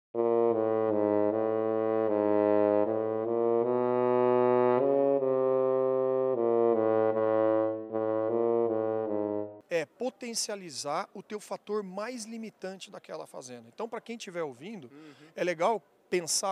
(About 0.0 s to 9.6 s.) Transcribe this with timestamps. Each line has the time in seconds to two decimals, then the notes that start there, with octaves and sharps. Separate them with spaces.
0.15 A#2
0.53 A2
0.92 G#2
1.31 A2
2.08 G#2
2.86 A2
3.25 A#2
3.63 B2
4.80 C#3
5.19 C3
6.35 A#2
6.74 A2
7.13 A2
7.91 A2
8.29 A#2
8.68 A2
9.07 G#2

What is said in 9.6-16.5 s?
é potencializar o teu fator mais limitante daquela fazenda. Então, para quem estiver ouvindo, uhum. é legal pensar